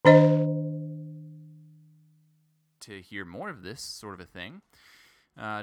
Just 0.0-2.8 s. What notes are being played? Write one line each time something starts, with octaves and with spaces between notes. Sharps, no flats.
D#3 D4 C5 D#5